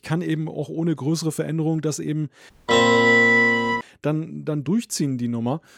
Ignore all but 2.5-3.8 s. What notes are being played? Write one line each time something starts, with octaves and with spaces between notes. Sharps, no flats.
A#2 C4 A#5 B5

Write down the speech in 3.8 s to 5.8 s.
dann dann durchziehen die Nummer